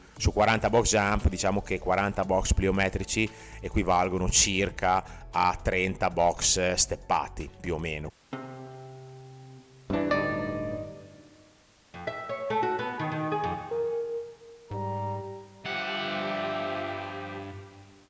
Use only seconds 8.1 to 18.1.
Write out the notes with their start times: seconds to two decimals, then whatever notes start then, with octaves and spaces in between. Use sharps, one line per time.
8.33 C3
9.90 C2 G2 E3 D4
10.11 D1 D2 G2 D#4 D5
11.94 F2
12.07 E5
12.29 C#5
12.50 A3
12.63 F#4
12.79 B3
12.99 D#3
13.12 D#3
13.32 G#4
13.44 F2
13.71 A#4
14.71 G#2 G3 A#5
15.65 G2 F3 G4 E5 F#5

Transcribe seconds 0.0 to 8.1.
su 40 box jump diciamo che 40 box pliometrici equivalgono circa a 30 box steppati più o meno.